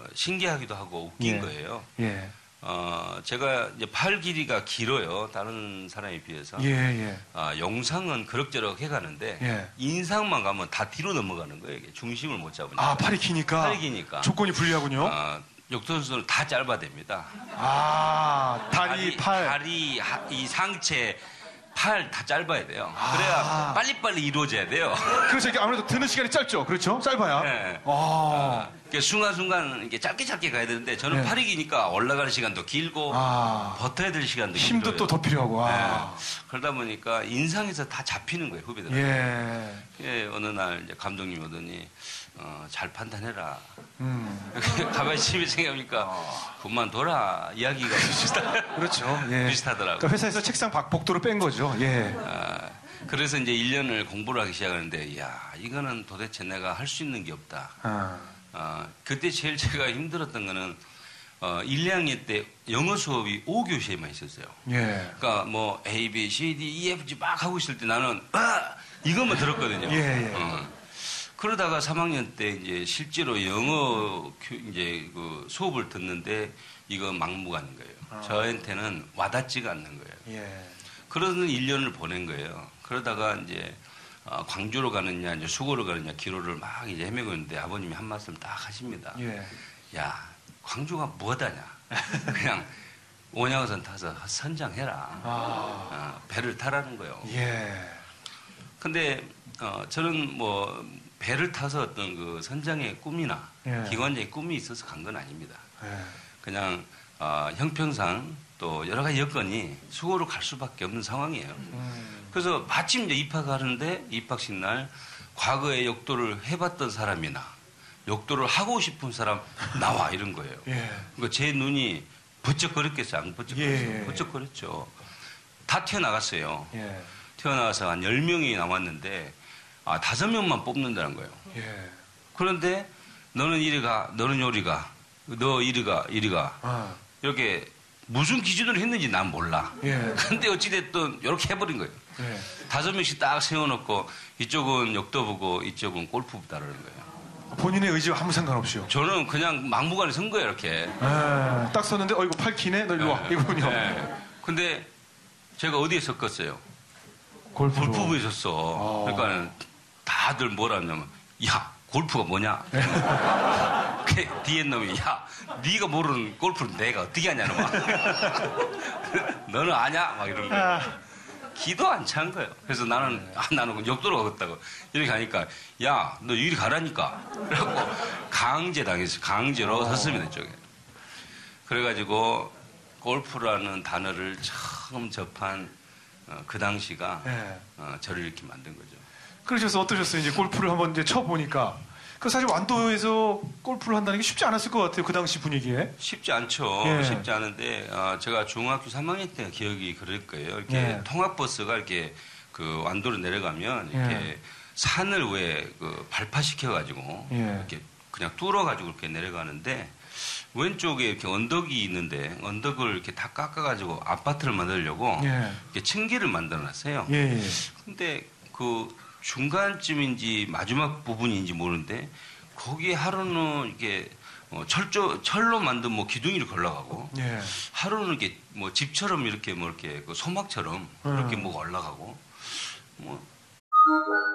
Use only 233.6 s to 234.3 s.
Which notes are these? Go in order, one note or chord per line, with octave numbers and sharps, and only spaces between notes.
D#6
D#4 F6
G#4 B4
F#6